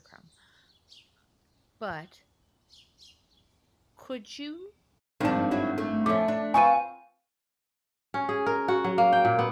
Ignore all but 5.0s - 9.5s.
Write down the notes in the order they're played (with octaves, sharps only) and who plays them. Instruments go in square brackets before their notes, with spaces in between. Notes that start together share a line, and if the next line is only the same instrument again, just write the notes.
[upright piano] G#1 G2 [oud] F3 D4
[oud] F#3 E4 F#4
A3
[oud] F3 C#4 [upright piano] A3 [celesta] D6
[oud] D4
[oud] C4 F4 B4 [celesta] G#5 D#7 [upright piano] C#6
[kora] C#4
G#4
A#4
F#4
F#3
A#3
G5
A#2
B3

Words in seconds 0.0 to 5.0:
Crumb. But could you